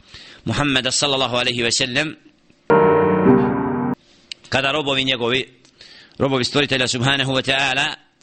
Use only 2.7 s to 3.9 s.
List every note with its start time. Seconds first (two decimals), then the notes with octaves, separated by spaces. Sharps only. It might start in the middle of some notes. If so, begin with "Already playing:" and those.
Already playing: G2 D#3 F#3 A3 A#4
3.25 C#2 B2 G3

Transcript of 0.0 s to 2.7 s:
Muhammeda sallallahu alaihi wa sellem